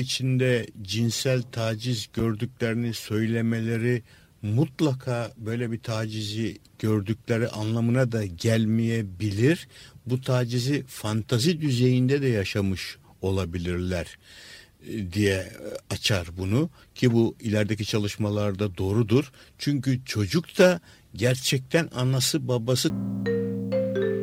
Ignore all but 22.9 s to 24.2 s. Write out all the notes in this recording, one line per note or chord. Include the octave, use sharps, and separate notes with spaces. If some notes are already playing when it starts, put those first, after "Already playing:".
Already playing: A2 G3 C4
A#4
C5
G4
A4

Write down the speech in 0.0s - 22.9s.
içinde cinsel taciz gördüklerini söylemeleri mutlaka böyle bir tacizi gördükleri anlamına da gelmeyebilir. Bu tacizi fantazi düzeyinde de yaşamış olabilirler diye e, açar bunu ki bu ilerideki çalışmalarda doğrudur. Çünkü çocuk da gerçekten anası babası